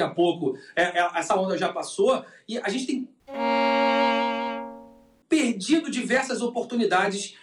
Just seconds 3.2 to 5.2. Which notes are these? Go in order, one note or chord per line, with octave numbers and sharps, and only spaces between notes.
A#3 C#4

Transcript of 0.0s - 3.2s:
a pouco, é, é, essa onda já passou, e a gente tem